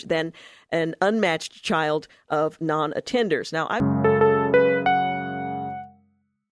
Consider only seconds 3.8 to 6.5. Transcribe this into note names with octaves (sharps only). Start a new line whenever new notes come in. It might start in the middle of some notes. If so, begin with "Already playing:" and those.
Already playing: F#2 C#3 G#3
A4
A4
B4
F#5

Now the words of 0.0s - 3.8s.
than an unmatched child of non attenders. Now, I